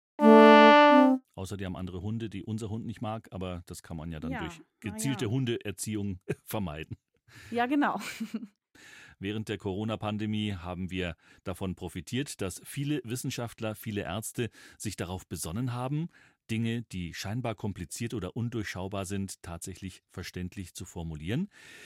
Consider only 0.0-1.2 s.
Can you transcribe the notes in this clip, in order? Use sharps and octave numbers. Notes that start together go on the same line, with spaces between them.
A3 D4
C4